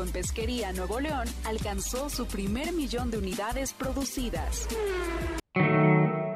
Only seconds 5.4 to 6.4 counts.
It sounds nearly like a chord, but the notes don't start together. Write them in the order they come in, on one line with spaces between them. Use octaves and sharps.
F#3 D#3 A3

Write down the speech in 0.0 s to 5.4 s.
en Pesquería, Nuevo León, alcanzó su primer millón de unidades producidas.